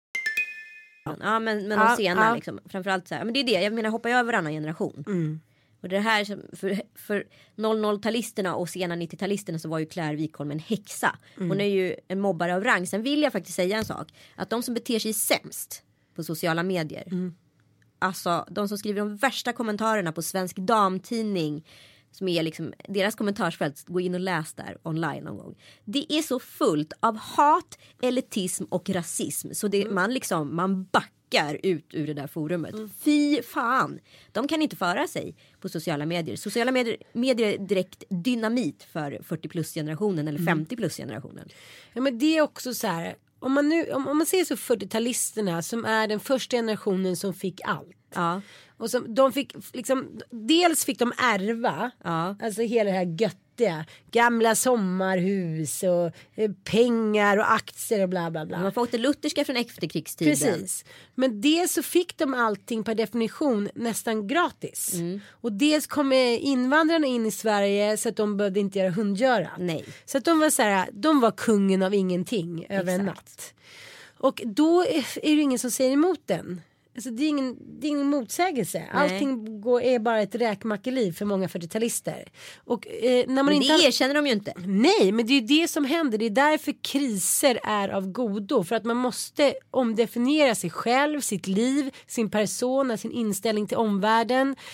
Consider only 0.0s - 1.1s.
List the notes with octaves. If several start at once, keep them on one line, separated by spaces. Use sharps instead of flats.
C7
A6
D#7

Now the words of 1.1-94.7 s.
Men, ja, men, men Ja, de sena ja. liksom. Framförallt så här. Men det är det, jag menar hoppa över varannan generation. Och det här som- för, för 00-talisterna och sena 90-talisterna så var ju Claire Wikholm en häxa. Hon är ju en mobbare av rang. Sen vill jag faktiskt säga en sak. Att de som beter sig sämst på sociala medier. Alltså de som skriver de värsta kommentarerna på Svensk Damtidning. Som är liksom deras kommentarsfält. Gå in och läs där online någon gång. Det är så fullt av hat, elitism och rasism. Så det, man liksom man backar ut ur det där forumet. Fy fan. De kan inte föra sig på sociala medier. Sociala medier, medier är direkt dynamit för 40 plus generationen eller 50 plus generationen. Ja, men det är också så här. Om man, nu, om, om man ser så 40-talisterna som är den första generationen som fick allt. Ja. Och som, de fick liksom, dels fick de ärva, Ja. alltså hela det här göttiga. Gamla sommarhus och eh, pengar och aktier och bla bla bla. Man får åt det lutherska från efterkrigstiden. Precis. Men dels så fick de allting per definition nästan gratis. Mm. Och dels kom eh, invandrarna in i Sverige så att de behövde inte göra hundgöra. Nej. Så att de var så här, de var kungen av ingenting över en Exakt. natt. Och då är är det ingen som säger emot den. Alltså det, är ingen, det är ingen motsägelse. Allting går, är bara ett räkmackeliv för många 40-talister. Och eh, när man Men inte det har- erkänner de ju inte. Nej, men det är ju det som händer. Det är därför kriser är av godo. För att man måste omdefiniera sig själv, sitt liv, sin persona, sin inställning till omvärlden.